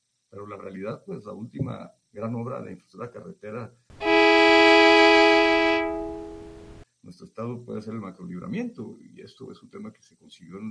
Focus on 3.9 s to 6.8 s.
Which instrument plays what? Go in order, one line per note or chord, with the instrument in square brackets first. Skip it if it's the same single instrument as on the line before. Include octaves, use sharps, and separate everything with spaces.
[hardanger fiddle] E4 G#4